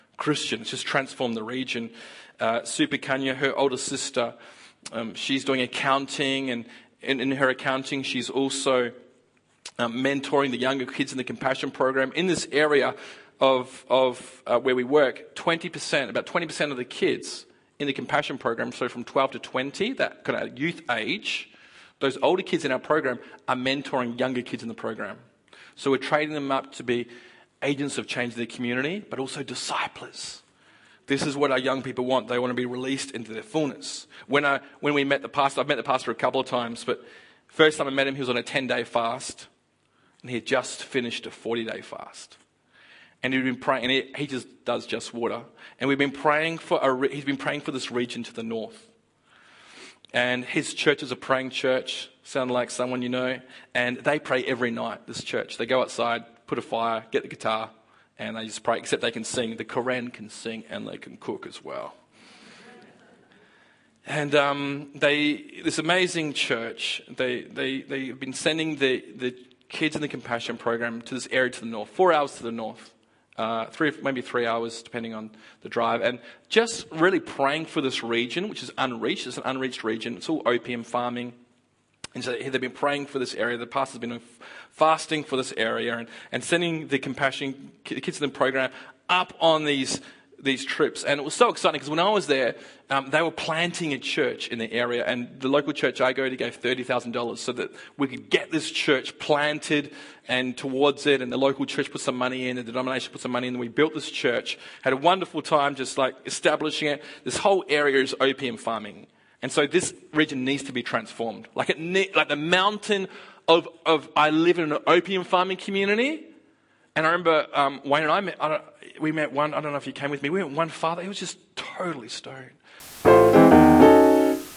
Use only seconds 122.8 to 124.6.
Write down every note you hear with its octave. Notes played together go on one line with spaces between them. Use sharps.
A1 A3 F4 C5
E3 G#3 C4
E2 D#3
C#4 D#4 F#4 A4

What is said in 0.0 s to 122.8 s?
Christian. It's just transformed the region. Uh, Super Kanya, her older sister, um, she's doing accounting, and in, in her accounting, she's also um, mentoring the younger kids in the compassion program in this area of, of uh, where we work. 20%, about 20% of the kids in the compassion program, so from 12 to 20, that kind of youth age, those older kids in our program are mentoring younger kids in the program. So we're training them up to be agents of change in the community, but also disciples. This is what our young people want. They want to be released into their fullness. When, I, when we met the pastor, I've met the pastor a couple of times, but first time I met him, he was on a 10 day fast, and he had just finished a 40 day fast. And he'd been praying, and he, he just does just water. And we've been praying for a, he's been praying for this region to the north. And his church is a praying church, sound like someone you know. And they pray every night, this church. They go outside, put a fire, get the guitar, and they just pray, except they can sing. The Karen can sing and they can cook as well. And um, they, this amazing church, they, they, they've been sending the, the kids in the compassion program to this area to the north, four hours to the north uh, three, maybe three hours, depending on the drive, and just really praying for this region, which is unreached. It's an unreached region. It's all opium farming. And so they've been praying for this area. The pastor's been fasting for this area and, and sending the compassion, the kids in the program up on these these trips. And it was so exciting because when I was there, um, they were planting a church in the area. And the local church I go to gave $30,000 so that we could get this church planted and towards it. And the local church put some money in, and the denomination put some money in. And we built this church, had a wonderful time just like establishing it. This whole area is opium farming. And so this region needs to be transformed. Like it, like the mountain of, of, I live in an opium farming community. And I remember um, Wayne and I met, I we met one, I don't know if you came with me, we met one father, he was just totally stoned.